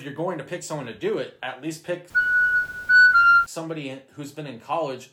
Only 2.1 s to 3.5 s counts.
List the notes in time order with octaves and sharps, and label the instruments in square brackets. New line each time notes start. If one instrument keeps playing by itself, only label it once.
[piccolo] F#6
F#6
F6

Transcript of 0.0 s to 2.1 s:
you're going to pick someone to do it, at least pick